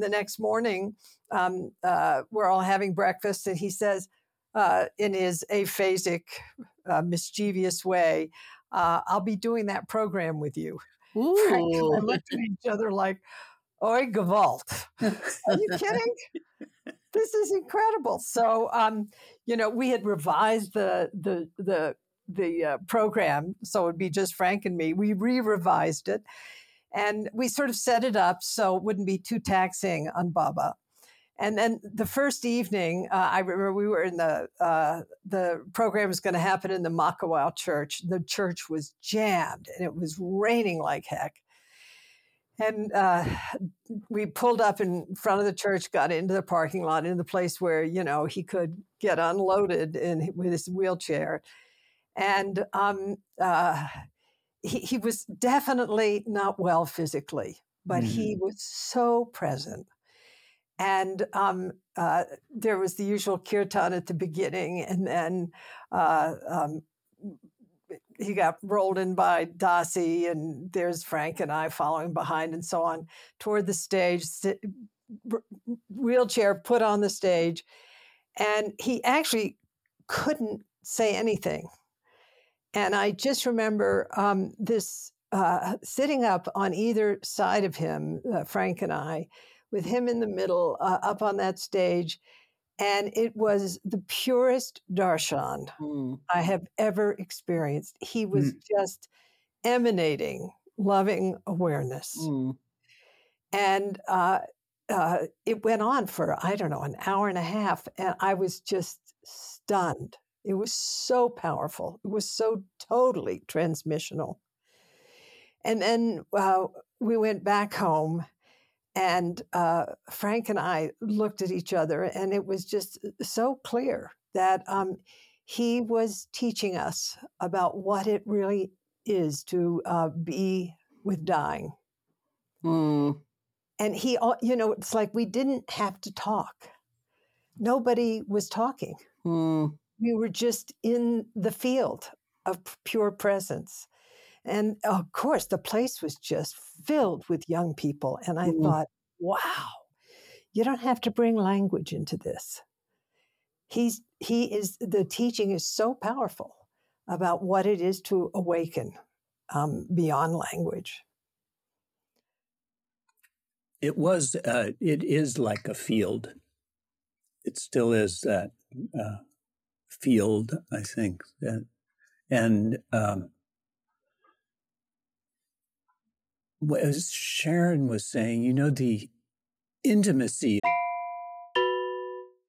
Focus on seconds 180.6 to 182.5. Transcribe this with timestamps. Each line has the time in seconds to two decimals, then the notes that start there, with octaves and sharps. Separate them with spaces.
180.63 F5 B5 C7 D7
181.55 F#4 B4 B5 A6 F7 G7